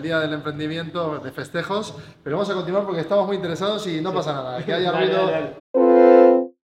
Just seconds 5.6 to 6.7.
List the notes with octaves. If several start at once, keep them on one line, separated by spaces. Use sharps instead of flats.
C4 F4 A4 B4 C5